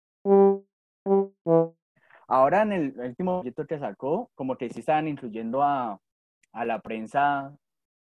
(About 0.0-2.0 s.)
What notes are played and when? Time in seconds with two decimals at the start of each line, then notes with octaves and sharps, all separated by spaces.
0.26 G3
1.07 G3
1.48 E3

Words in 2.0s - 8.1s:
Ahora en el último proyecto que sacó, como que sí estaban incluyendo a, a la prensa,